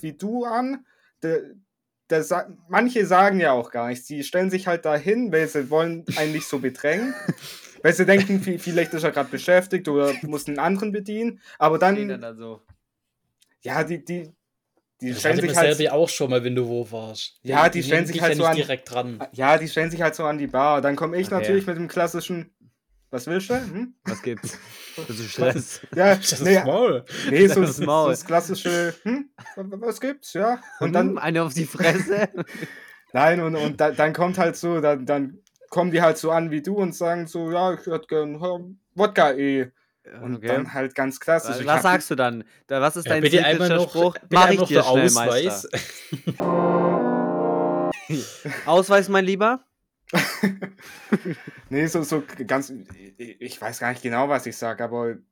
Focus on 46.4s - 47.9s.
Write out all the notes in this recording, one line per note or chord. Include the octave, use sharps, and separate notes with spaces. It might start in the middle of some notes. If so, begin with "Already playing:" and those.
Already playing: D2 C3 F3
A#3
F2 D3 F3 B3
A#3